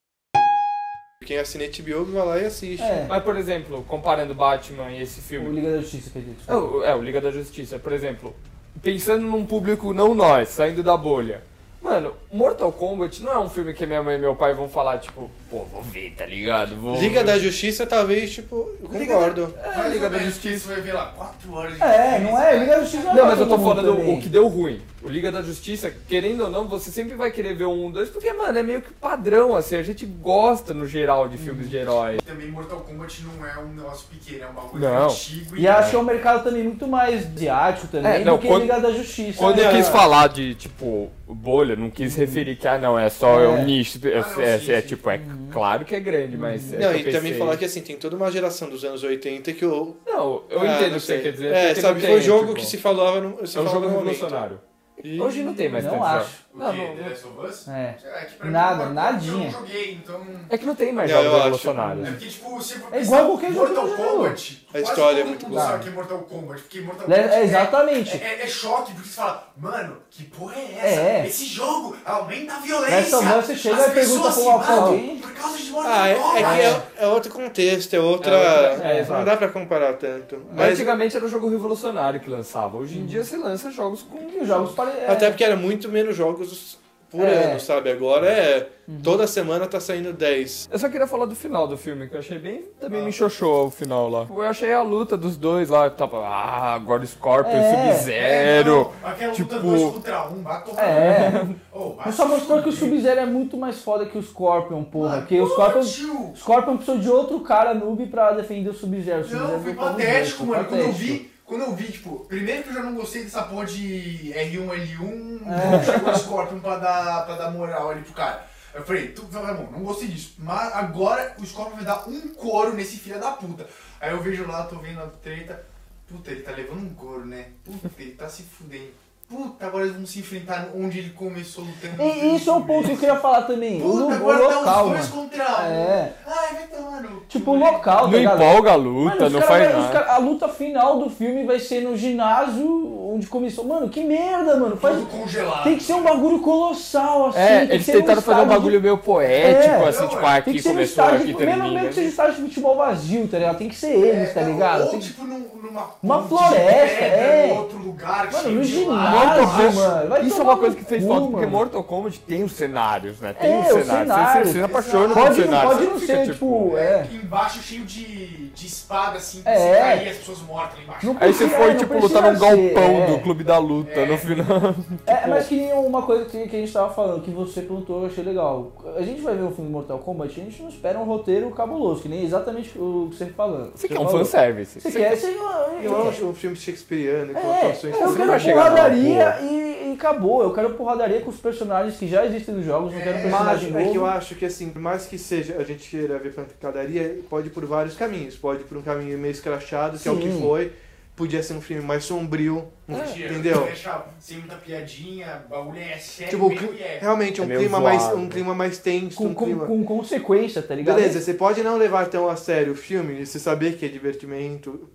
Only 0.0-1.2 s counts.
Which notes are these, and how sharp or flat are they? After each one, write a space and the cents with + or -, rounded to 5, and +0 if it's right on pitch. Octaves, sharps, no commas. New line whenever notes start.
G#5 -20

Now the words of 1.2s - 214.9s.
Quem assina HBO vai lá e assiste. É, Mas, por exemplo, comparando Batman e esse o filme. Liga da Justiça, quer dizer. É, o- é, o Liga da Justiça, por exemplo. Pensando num público não nós, saindo da bolha. Mano, Mortal Kombat não é um filme que minha mãe e meu pai vão falar, tipo, pô, vou ver, tá ligado? Vou Liga da Justiça, talvez, tipo, eu Liga concordo. É, Mais Liga da menos, Justiça. Vai ver lá 4 horas de É, não é? Liga da Justiça Não, mas eu tô falando também. o que deu ruim. O Liga da Justiça, querendo ou não, você sempre vai querer ver um, dois, porque, mano, é meio que padrão, assim, a gente gosta no geral de filmes de herói. Também Mortal Kombat não é um negócio pequeno, é um bagulho Não. antigo. E acho que é um mercado também muito mais asiático também É, não, do que quando- Liga da Justiça. Quando eu né? quis falar de, tipo, bolha, não quis referir que, ah, não, é só É. um nicho, é, Ah, não, é- sim, é, sim. tipo, é claro que é grande, mas... é Não, que e eu também pensei- falar que assim, tem toda uma geração dos anos 80 que o. Não, eu Ah, entendo não o que você quer dizer. É, sabe, foi um jogo tipo, que se falava no. Se É um jogo revolucionário. E- Hoje não tem mais Não tanto acho. O Não, quê? não, The. Last of Us? É. É que pra Nada, mim, eu nadinha. não joguei, então... É que não tem mais jogos eu revolucionários. É porque, tipo, se for É igual qualquer jogo Mortal eu jogo. Kombat, A história é muito boa. que é Mortal Kombat, porque Mortal É, Kombat é, exatamente. É, é, é choque, porque você fala, mano, que porra é essa? É. Esse jogo aumenta a violência. Nessa hora você chega As e pergunta pra alguém. Por causa de Mortal Ah, é, é Kombat. que é, é outro contexto, é outra. É outra- é, não dá pra comparar tanto. Mas antigamente era o jogo revolucionário que lançava. Hoje em dia você lança jogos com os jogos é. até porque era muito menos jogos por É. ano, sabe? Agora é. Toda semana tá saindo 10. Eu só queria falar do final do filme, que eu achei bem. Também me enxoxou o final lá. Eu achei a luta dos dois lá, tava. Ah, agora o Scorpion, É. Sub-Zero. não, Aquela luta tipo- 2 contra 1, um, vai tomar. É. Oh, Mas só mostrou que o. Sub-Zero é muito mais foda que o Scorpion, porra. Mano, Porque o Scorpion... tio. O Scorpion precisou de outro cara noob pra defender o Sub-Zero. O Não, foi nos patético, mano. Quando eu vi, quando eu vi, tipo, primeiro que eu já não gostei dessa porra de R1, L1, É. chegou o Scorpion pra dar, pra dar moral ali pro cara. Eu falei, tu, não gostei disso. Mas agora o Scorpion vai dar um couro nesse filho da puta. Aí eu vejo lá, tô vendo a treta. Puta, ele tá levando um couro, né? Puta, ele tá se fudendo. Puta, agora eles vão se enfrentar onde ele começou lutando. E isso é um ponto que eu queria falar também. O, Puta, o agora tá os local, dois mano. contra um. É. Ai, vai tomar no Tipo, o né? local, tá Não empolga a luta, Mano, não cara faz vai- nada. cara- a luta final do filme vai ser no ginásio onde começou. Mano, que merda, mano. Faz... Tudo congelado. Tem que ser um bagulho colossal, assim. É, tem que eles ser um tentaram fazer um bagulho meio poético, É. assim, Não, tipo, é. ah, Tem aqui que ser começou, estádio, aqui mesmo, mesmo termina. que seja estádio de futebol vazio, tá ligado? Tem que ser eles, tá ligado? Ou Tem tipo num- numa Uma ponte floresta, de pedra, é. em outro lugar, Mano, cheio no de ginásio. Kombat, mano. Vai Isso é tomar uma coisa no que fez cu, falta, porque mano. Mortal Kombat tem os cenários, né? Tem É, os os cenários. Você, se apaixona Pode- por cenários. pode você não fica, ser, tipo, é. Embaixo cheio de, de espada, assim, pra É. você cair as pessoas mortas lá embaixo. Não Aí você precisa- foi, não tipo, lutar num ser, galpão é. do Clube da Luta no final. É, mas que nem uma coisa que, que a gente tava falando, que você perguntou, eu achei legal. A gente vai ver o filme Mortal Kombat, a gente não espera um roteiro cabuloso, que nem exatamente o que você falando. Você quer um falou. fanservice. Você quer, você... Eu acho um filme shakespeariano, com É, atuações eu Você quero porradaria e, e acabou. Eu quero porradaria com os personagens que já existem nos jogos, não quero É, Mas personagem é que eu novo. acho que assim, por mais que seja a gente queira ver pancadaria, pode ir por vários caminhos. Pode ir por um caminho meio escrachado, que é o que Sim. foi. Podia ser um filme mais sombrio, um- Podia, entendeu? Deixa sem muita piadinha, bagulho é sério Tipo, é. realmente um É clima mais zoado, um né? clima mais tenso, Com, um com, clima com consequência, tá ligado? Beleza, você pode não levar tão a sério o filme você saber que é divertimento.